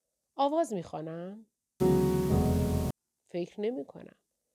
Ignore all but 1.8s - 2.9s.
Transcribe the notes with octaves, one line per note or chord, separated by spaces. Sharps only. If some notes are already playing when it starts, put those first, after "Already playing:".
Already playing: D2 C#3 E3 F#3 G#3 B3 F#4
F1 E2 B2 G#3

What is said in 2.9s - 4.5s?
فکر نمی کنم.